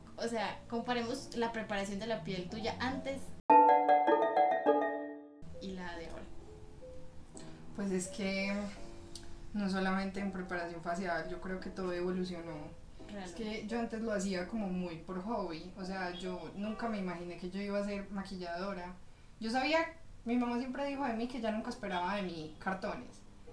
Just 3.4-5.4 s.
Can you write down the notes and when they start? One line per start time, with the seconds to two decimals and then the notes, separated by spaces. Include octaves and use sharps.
3.50 D4 B4 E5 A5
3.68 D5 F#5
3.89 D5 F#5
4.07 E4 A4 D5
4.22 E5
4.37 D5 F#5
4.51 E5
4.66 D4 A4 D5
4.81 E5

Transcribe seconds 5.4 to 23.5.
y la de ahora. Pues es que no solamente en preparación facial, yo creo que todo evolucionó. Es que yo antes lo hacía como muy por hobby, o sea, yo nunca me imaginé que yo iba a ser maquilladora. Yo sabía, mi mamá siempre dijo de mí que ella nunca esperaba de mí cartones.